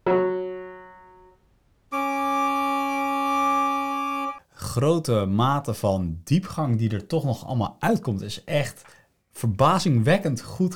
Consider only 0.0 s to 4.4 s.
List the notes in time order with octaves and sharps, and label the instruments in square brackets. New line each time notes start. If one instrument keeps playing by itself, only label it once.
[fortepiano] F#3
[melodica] C#4 D6